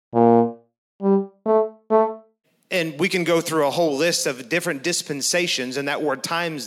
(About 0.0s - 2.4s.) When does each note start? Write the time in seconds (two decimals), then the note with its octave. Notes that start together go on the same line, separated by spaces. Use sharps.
0.14 A#2
1.02 G3
1.46 A3
1.91 A3